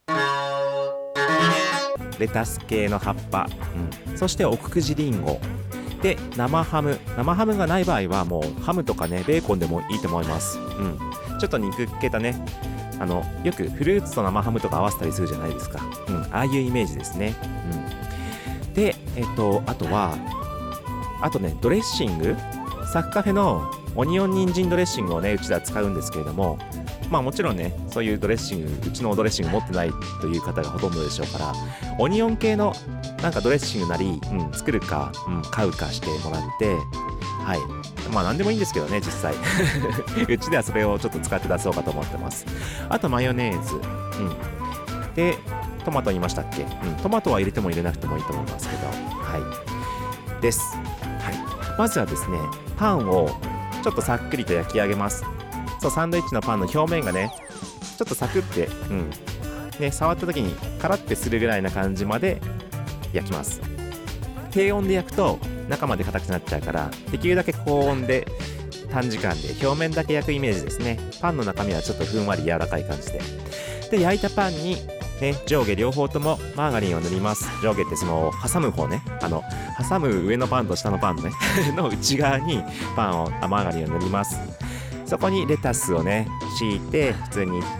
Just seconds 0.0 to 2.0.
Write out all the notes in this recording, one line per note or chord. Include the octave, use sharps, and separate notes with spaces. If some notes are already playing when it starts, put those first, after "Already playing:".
D#3
C#3
C#3
D#3
C#3 E3
D#3 F#3
C#4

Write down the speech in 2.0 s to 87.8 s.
レタス系の葉っぱ、うん、そして奥久慈りんご。で生ハム。生ハムがない場合はもうハムとかねベーコンでもいいと思います。うん。ちょっと肉っけたね。あのよくフルーツと生ハムとか合わせたりするじゃないですか、うん、ああいうイメージですね、うん、でえっとあとはあとねドレッシング。サクカフェのオニオン人参ドレッシングをねうちでは使うんですけれどもまあもちろんねそういうドレッシングうちのドレッシング持ってないという方がほとんどでしょうからオニオン系のなんかドレッシングなり、うん、作るか、うん、買うかしてもらってはい。まあ何でもいいんですけどね、実際。うちではそれをちょっと使って出そうかと思ってます。あとマヨネーズ。うん。で、トマト言いましたっけ？うん。トマトは入れても入れなくてもいいと思いますけど。はい。です。はい。まずはですね、パンをちょっとさっくりと焼き上げます。そう、サンドイッチのパンの表面がね、ちょっとサクって、うん。ね、触った時にカラッてするぐらいな感じまで焼きます。低温で焼くと中まで硬くなっちゃうからできるだけ高温で短時間で表面だけ焼くイメージですね。パンの中身はちょっとふんわり柔らかい感じで。で焼いたパンにね上下両方ともマーガリンを塗ります。上下ってその挟む方ね。あの挟む上のパンと下のパンのね。の内側にパンをあマーガリンを塗ります。そこにレタスをね敷いて普通に